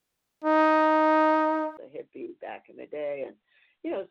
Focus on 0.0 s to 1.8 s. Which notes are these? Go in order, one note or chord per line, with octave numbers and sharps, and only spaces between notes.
D#4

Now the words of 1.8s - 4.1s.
a hippie back in the day, and you know,